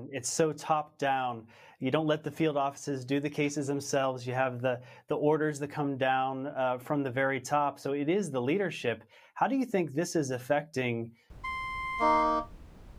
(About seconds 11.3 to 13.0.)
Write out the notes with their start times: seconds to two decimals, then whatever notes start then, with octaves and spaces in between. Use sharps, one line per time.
11.44 C6
11.99 A#3 D#4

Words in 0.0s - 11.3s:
It's, about- it's, so top down. You don't let the field offices do the cases themselves. You have the the orders that come down uh, from the very top. So it is the leadership. How do you think this is affecting